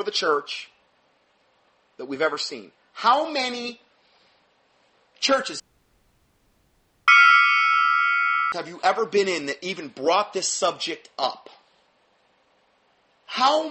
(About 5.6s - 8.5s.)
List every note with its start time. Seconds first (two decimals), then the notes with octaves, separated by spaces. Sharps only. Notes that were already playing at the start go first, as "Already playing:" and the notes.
7.08 D6 E6 F6 B6 C#7 D#7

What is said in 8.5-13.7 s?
have you ever been in that even brought this subject up? How